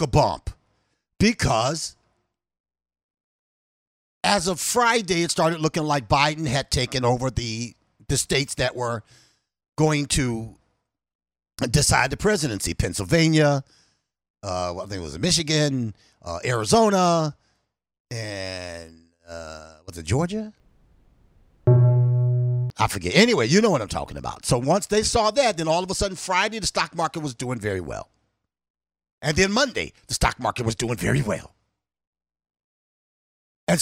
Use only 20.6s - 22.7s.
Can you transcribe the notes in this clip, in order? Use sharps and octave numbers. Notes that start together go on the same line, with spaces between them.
B2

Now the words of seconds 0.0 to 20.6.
a bump because as of Friday, it started looking like Biden had taken over the the states that were going to decide the presidency: Pennsylvania, uh, I think it was Michigan, uh, Arizona, and uh, was it Georgia?